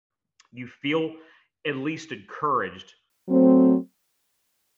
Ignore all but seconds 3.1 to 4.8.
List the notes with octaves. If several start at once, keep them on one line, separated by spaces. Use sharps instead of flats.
F#3 A3 C4